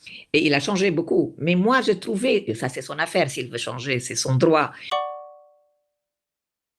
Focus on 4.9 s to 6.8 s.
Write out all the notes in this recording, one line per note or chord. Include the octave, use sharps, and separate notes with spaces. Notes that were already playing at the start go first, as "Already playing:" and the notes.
D5 F#5 C#6 D6 F#7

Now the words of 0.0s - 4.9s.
Et il a changé beaucoup. Mais moi, je trouvais, ça c'est son affaire s'il veut changer, c'est son droit.